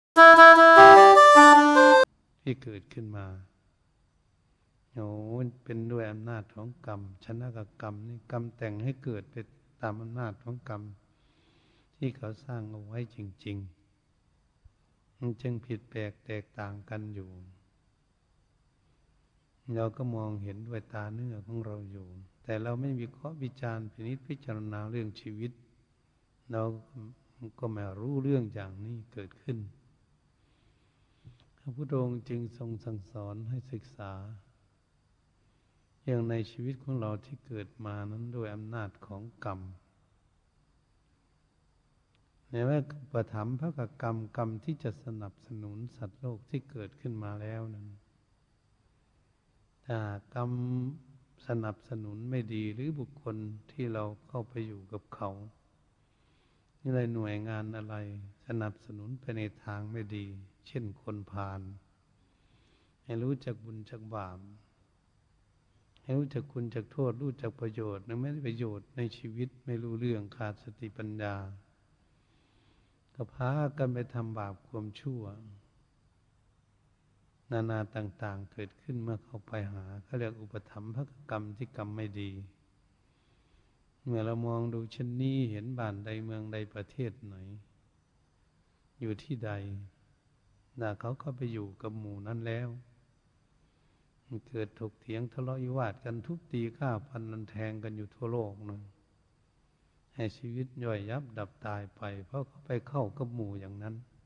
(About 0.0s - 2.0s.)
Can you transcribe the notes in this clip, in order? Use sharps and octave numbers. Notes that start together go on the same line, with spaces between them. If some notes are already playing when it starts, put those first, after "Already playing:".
E4
E4
E4
G4
D5
D5
D4
D4
C5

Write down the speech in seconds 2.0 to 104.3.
ที่เกิดขึ้นมาโอ้เป็นด้วยอำนาจของกรรม ชนะกับกรรมนี่กรรมแต่งให้เกิดไปตามอำนาจของกรรมที่เขาสร้างเอาไว้จริงๆ มันจึงผิดแปลกแตกต่างกันอยู่เราก็มองเห็นด้วยตาเนื้อของเราอยู่แต่เราไม่มีข้อวิจารณ์พินิจพิจารณาเรื่องชีวิตเราก็ไม่รู้เรื่องอย่างนี้เกิดขึ้นพระพุทธองค์จึงทรงสั่งสอนให้ศึกษาอย่างในชีวิตของเราที่เกิดมานั้นโดยอำนาจของกรรมในว่าประถมพระกรรมกรรมที่จะสนับสนุนสัตว์โลกที่เกิดขึ้นมาแล้วนั้นถ้ากรรมสนับสนุนไม่ดีหรือบุคคลที่เราเข้าไปอยู่กับเขานี่อะไรหน่วยงานอะไรสนับสนุนไปในทางไม่ดีเช่นคนพาลให้รู้จักบุญจักบาปให้รู้จักคุณจักโทษ รู้จักประโยชน์นะไม่ได้ประโยชน์ในชีวิตไม่รู้เรื่องขาดสติปัญญาก็พากันไปทำบาปความชั่วนานาต่างๆเกิดขึ้นเมื่อเขาไปหาเขาเรียกอุปธรรมภกรรมที่กรรมไม่ดีเมื่อเรามองดูเช่นนี้เห็นบ้านใดเมืองใดประเทศไหนอยู่ที่ใดน่าเขาก็ไปอยู่กับหมู่นั้นแล้วมันเกิดถกเถียงทะเลาะวิวาทกันทุบตีฆ่าพันนันแทงกันอยู่ทั่วโลกนึงให้ชีวิตย่อยยับดับตายไป เพราะเขาไปเข้ากับหมู่อย่างนั้น